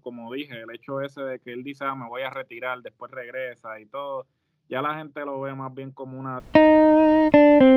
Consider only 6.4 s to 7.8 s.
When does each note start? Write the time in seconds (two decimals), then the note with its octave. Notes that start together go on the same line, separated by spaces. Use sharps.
6.55 D#4
7.34 D4
7.60 C4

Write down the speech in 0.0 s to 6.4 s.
como dije, el hecho ese de que él dice, ah, me voy a retirar, después regresa y todo, ya la gente lo ve más bien como una